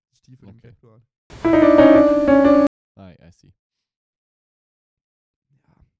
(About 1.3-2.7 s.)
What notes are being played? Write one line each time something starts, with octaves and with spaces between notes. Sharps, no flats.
E4
D#4
D4
C#4 D#4
D4
C#4
D4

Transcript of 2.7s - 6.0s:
Nein, I see. Ja,